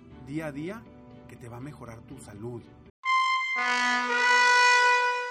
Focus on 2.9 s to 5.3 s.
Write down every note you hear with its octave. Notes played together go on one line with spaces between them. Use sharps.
C6
B3
B4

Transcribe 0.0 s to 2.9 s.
día a día que te va a mejorar tu salud,